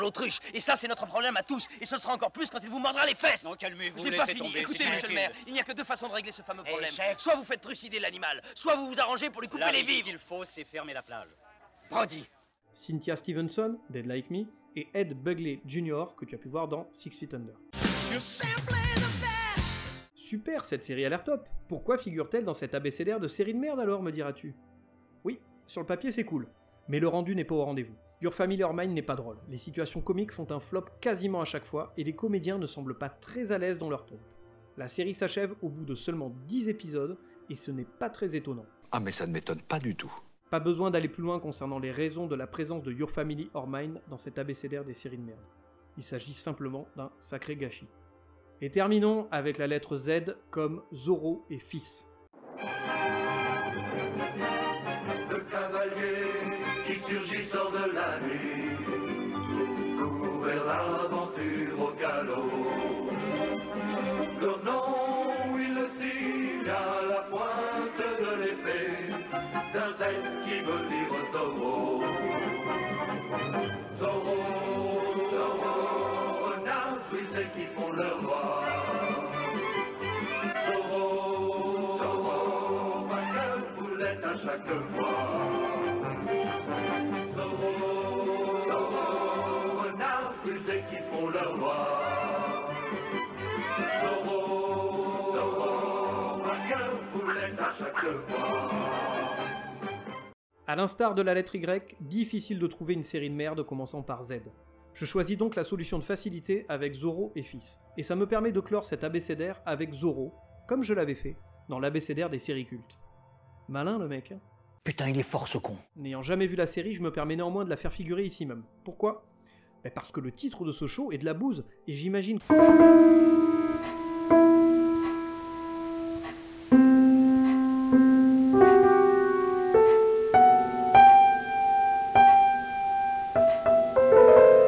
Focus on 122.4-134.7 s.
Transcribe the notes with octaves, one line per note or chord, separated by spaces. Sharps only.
D#4
E4
D#4
E4
E4
C4
C4
G4
F#4
G4
G4
A4
F#5
G5
G5
E5
E5
C5
A4
B4
D#5
C5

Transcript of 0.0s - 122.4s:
l'autruche. Et ça, c'est notre problème à tous. Et ce sera encore plus quand il vous mordra les fesses. Non, calmez-vous, Je pas fini. tomber, Écoutez, monsieur le maire, il n'y a que deux façons de régler ce fameux problème. Échec. Soit vous faites trucider l'animal, soit vous vous arrangez pour lui couper Là, les ce vives. qu'il faut, c'est fermer la plage. Brody. Cynthia Stevenson, Dead Like Me, et Ed Bugley Jr., que tu as pu voir dans Six Feet Under. Super, cette série a l'air top. Pourquoi figure-t-elle dans cet abécédaire de série de merde alors, me diras-tu? Oui, sur le papier c'est cool, mais le rendu n'est pas au rendez-vous. Your Family or Mine n'est pas drôle, les situations comiques font un flop quasiment à chaque fois, et les comédiens ne semblent pas très à l'aise dans leur pompe. La série s'achève au bout de seulement 10 épisodes, et ce n'est pas très étonnant. Ah mais ça ne m'étonne pas du tout. Pas besoin d'aller plus loin concernant les raisons de la présence de Your Family or Mine dans cet abécédaire des séries de merde. Il s'agit simplement d'un sacré gâchis. Et terminons avec la lettre Z comme Zoro et fils. Le cavalier surgit sort de la nuit, l'aventure au galop. D'un veut dire Zorro. Zorro, Zorro, renard brisé qui font leur roi. Zorro, Zorro, vainqueur boulette à chaque fois. Zorro, Zorro, renard brisé qui font leur roi. Zorro, Zorro, vainqueur boulette à chaque fois. À l'instar de la lettre Y, difficile de trouver une série de merde commençant par Z. Je choisis donc la solution de facilité avec Zoro et Fils, et ça me permet de clore cet abécédaire avec Zoro, comme je l'avais fait dans l'abécédaire des séries cultes. Malin le mec. hein Putain, il est fort ce con. N'ayant jamais vu la série, je me permets néanmoins de la faire figurer ici même. Pourquoi? Ben Parce que le titre de ce show est de la bouse, et j'imagine